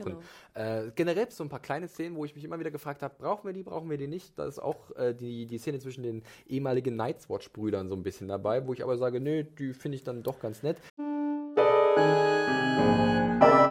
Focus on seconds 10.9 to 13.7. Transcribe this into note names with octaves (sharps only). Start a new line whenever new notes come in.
D4
G#4 A4 B4 D5 D#5
D#3 G#5 F#6
C3
A#1 G#2 G#4
C#3 C4 A#4 D5 E5 G5 B5 E6